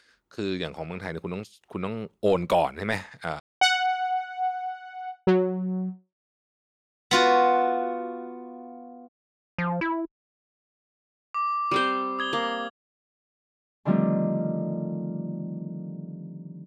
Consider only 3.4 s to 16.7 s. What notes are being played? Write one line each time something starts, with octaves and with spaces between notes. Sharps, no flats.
F#5
F#3
B3 F4 F#4
F3
E4
D6
G3 C4 C5
D#6 G#6 G7
A#3
D3 D#3 F3 G3 A3 C4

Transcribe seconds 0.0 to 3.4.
คืออย่างของเมืองไทยเนี่ยคุณต้องคุณต้องโอนก่อนใช่ไหม